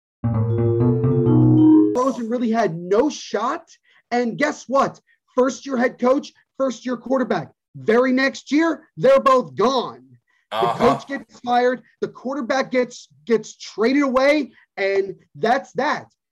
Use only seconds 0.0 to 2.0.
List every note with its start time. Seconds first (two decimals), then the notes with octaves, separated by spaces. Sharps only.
0.24 A#2
0.34 A2 A#4
0.50 F4
0.58 A#2
0.66 F4
0.80 B2 A4
0.96 B3
1.04 C3
1.11 F4
1.26 B2 D#4
1.42 D#4
1.57 D#4
1.72 G#4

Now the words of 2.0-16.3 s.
Rosen really had no shot. And guess what? First year head coach, first year quarterback. Very next year, they're both gone. Uh-huh. The coach gets fired, the quarterback gets gets traded away, and that's that.